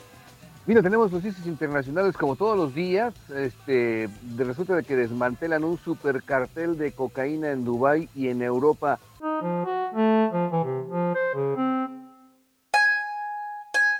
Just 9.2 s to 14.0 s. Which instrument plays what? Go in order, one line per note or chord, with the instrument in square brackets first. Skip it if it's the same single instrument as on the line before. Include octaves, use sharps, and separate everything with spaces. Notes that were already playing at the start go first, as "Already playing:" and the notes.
[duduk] D#4
F3
F#4
A3
F3
E3
C3
F3
C5
C#3
C4
[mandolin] G#5
G#5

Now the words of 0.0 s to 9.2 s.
Mira, tenemos noticias internacionales como todos los días. Este, resulta de que desmantelan un supercartel de cocaína en Dubái y en Europa.